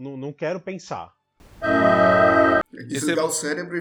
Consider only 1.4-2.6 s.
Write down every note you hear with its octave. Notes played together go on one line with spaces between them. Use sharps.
F#2 A2 D#5 E5 G6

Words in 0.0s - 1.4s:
n- Não quero pensar.